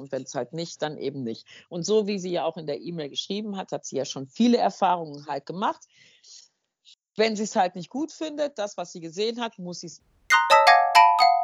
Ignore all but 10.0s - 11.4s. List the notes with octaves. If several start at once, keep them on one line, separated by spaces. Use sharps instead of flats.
A#5 C6 D#6 F#6 A#6 C7
C#5 D#5 A5 D#6 E6 B6
F5 F#5 G#5 D6 G#6 A#6
F5 A5 B5 A#6 D7 D#7
F5 F#5 D#6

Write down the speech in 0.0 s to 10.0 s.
Und wenn es halt nicht, dann eben nicht. Und so wie sie ja auch in der E-Mail geschrieben hat, hat sie ja schon viele Erfahrungen halt gemacht. Wenn sie es halt nicht gut findet, das, was sie gesehen hat, muss sie es